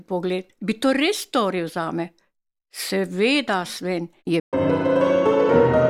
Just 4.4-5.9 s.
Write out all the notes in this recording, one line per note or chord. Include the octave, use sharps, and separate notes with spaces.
G#1 F#2 D#3 C5
B4
C5
C5
C#5
A4
B4
F1 E2 B2 A#4
D#5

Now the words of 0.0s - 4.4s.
pogled, bi to res storil zame? Seveda, Sven, je